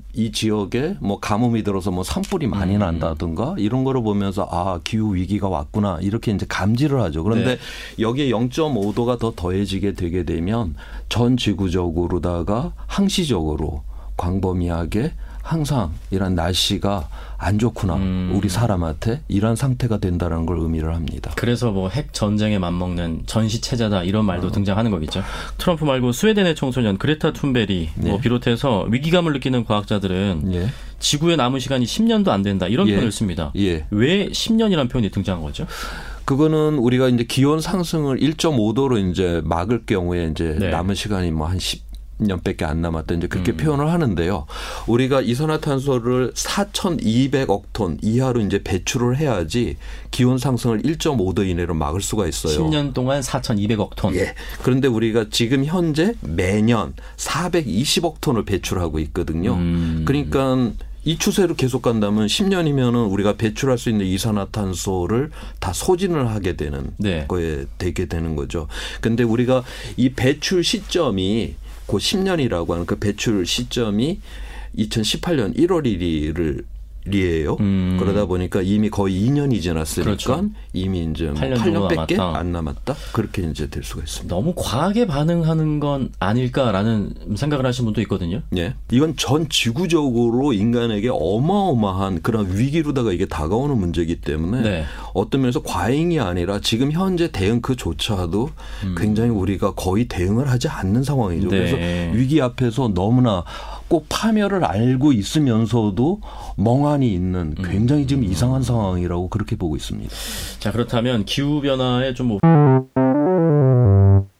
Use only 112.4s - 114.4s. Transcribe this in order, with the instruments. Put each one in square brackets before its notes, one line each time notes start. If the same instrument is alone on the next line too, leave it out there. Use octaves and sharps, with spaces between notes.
[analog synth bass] E3
D3
C3
C3
D3
F#3
E3
D3
C3
B2
G2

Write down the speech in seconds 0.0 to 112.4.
이 지역에 뭐 가뭄이 들어서 뭐 산불이 음. 많이 난다든가 이런 거를 보면서 아 기후 위기가 왔구나 이렇게 이제 감지를 하죠. 그런데 네. 여기에 0.5도가 더 더해지게 되게 되면 전 지구적으로다가 항시적으로 광범위하게 항상 이런 날씨가 안 좋구나 음. 우리 사람한테 이런 상태가 된다는 걸 의미를 합니다. 그래서 뭐핵 전쟁에 맞먹는 전시 체자다 이런 말도 등장하는 거겠죠. 트럼프 말고 스웨덴의 청소년 그레타 툰베리 뭐 네. 비롯해서 위기감을 느끼는 과학자들은 예. 지구에 남은 시간이 10년도 안 된다 이런 예. 표현을 씁니다. 예. 왜 10년이라는 표현이 등장한 거죠? 그거는 우리가 이제 기온 상승을 1.5도로 이제 막을 경우에 이제 네. 남은 시간이 뭐한10 년밖에 안 남았다 이제 그렇게 음. 표현을 하는데요. 우리가 이산화탄소를 4,200억 톤 이하로 이제 배출을 해야지 기온 상승을 1.5도 이내로 막을 수가 있어요. 10년 동안 4,200억 톤. 예. 그런데 우리가 지금 현재 매년 420억 톤을 배출하고 있거든요. 음. 그러니까 이 추세로 계속 간다면 10년이면은 우리가 배출할 수 있는 이산화탄소를 다 소진을 하게 되는 네. 거에 되게 되는 거죠. 근데 우리가 이 배출 시점이 그 10년이라고 하는 그 배출 시점이 2018년 1월 1일을 이에요. 음. 그러다 보니까 이미 거의 2년이 지났으니까 그렇죠. 이미 이제 뭐 8년 정도 8년밖에 남았다. 안 남았다. 그렇게 이제 될 수가 있습니다. 너무 과하게 반응하는 건 아닐까라는 생각을 하시는 분도 있거든요. 예. 이건 전 지구적으로 인간에게 어마어마한 그런 위기로다가 이게 다가오는 문제이기 때문에 네. 어떤 면에서 과잉이 아니라 지금 현재 대응 그조차도 굉장히 우리가 거의 대응을 하지 않는 상황이죠. 음. 네. 그래서 위기 앞에서 너무나 꼭 파멸을 알고 있으면서도 멍하니 있는 음. 굉장히 지금 이상한 상황이라고 그렇게 보고 있습니다. 자 그렇다면 기후 변화의 좀뭐